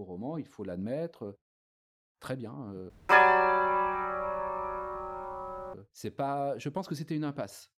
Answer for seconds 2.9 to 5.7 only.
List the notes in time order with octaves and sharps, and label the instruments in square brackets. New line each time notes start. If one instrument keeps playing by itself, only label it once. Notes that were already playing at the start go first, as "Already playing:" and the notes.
[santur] F#3 G3 D5 G#5